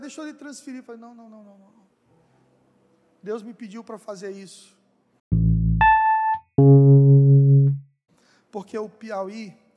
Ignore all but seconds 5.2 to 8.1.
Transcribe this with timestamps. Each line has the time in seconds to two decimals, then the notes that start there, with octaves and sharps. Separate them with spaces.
5.32 A1
5.81 A5
6.58 C#3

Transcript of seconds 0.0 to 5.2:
Deixou ele transferir. Falei, não, não, não, não, não. Deus me pediu para fazer isso.